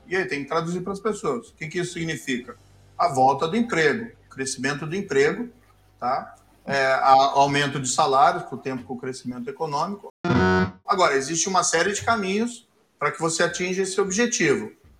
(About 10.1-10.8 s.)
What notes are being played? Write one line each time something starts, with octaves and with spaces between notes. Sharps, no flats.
F3
B2
F#2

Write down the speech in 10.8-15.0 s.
Agora, existe uma série de caminhos para que você atinja esse objetivo.